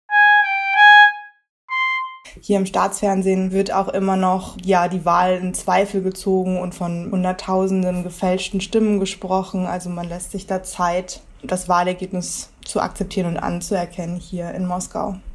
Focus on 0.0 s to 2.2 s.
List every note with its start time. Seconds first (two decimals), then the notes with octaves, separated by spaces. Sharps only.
0.11 G#5
0.43 G5
0.75 G#5
1.70 C6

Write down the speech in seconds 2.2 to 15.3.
Hier im Staatsfernsehen wird auch immer noch, ja, die Wahl in Zweifel gezogen und von Hunderttausenden gefälschten Stimmen gesprochen. Also man lässt sich da Zeit, das Wahlergebnis zu akzeptieren und anzuerkennen hier in Moskau.